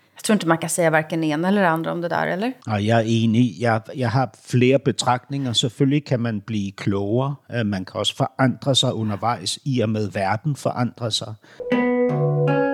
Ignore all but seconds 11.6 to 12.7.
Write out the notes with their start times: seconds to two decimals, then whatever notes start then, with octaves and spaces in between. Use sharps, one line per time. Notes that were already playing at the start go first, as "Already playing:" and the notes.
Already playing: B4
11.72 B3
12.09 D2
12.48 C#4